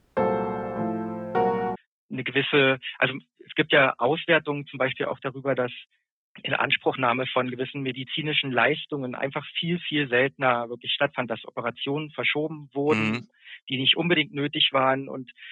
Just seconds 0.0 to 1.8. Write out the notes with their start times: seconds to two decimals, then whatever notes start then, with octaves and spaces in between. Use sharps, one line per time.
0.17 C2 A#2 F#3 A4 C5
0.76 A2 F3
1.35 C2 A#2 F#3 F#4 A#4